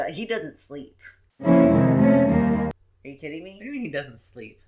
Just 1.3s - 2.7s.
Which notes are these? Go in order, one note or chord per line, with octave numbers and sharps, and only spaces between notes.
C#3 F3 A#3 C#4 E4
F2 C3 D#3 G#3
F3 A3 C#4
D#2 D#3 G3 A#3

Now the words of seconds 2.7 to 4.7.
Are you kidding me? What do you mean he doesn't sleep?